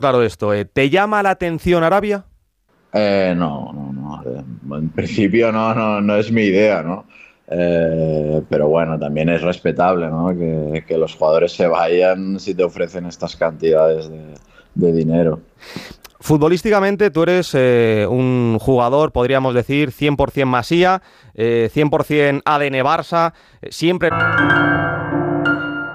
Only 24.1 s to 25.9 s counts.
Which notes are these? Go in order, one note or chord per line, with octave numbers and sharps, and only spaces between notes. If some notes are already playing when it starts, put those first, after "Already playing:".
Already playing: A1 E6
F6
F6
G2 D3 F3 G6
G6
F6
A1
G2 D3 F3
G2 F6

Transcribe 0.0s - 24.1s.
claro esto, eh, ¿te llama la atención Arabia? Eh, no, no, no. En principio no, no, no es mi idea, ¿no? pero bueno, también es respetable, ¿no? Que, los jugadores se vayan si te ofrecen estas cantidades de, de dinero. Futbolísticamente tú eres eh, un jugador, podríamos decir, 100% Masía, 100% eh, ADN Barça, eh, siempre